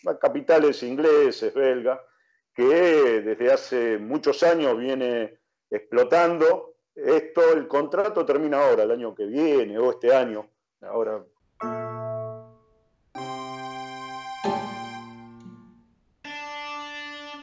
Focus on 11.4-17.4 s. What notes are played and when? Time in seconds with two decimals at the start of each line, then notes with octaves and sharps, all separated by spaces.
11.60 A#2 A4 E5 C#6
13.15 C3 G5 C6
14.44 A#2 G3 G#5 A5
16.25 D4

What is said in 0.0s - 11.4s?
capitales ingleses, belga, que desde hace muchos años viene explotando. Esto, el contrato termina ahora, el año que viene o este año. Ahora,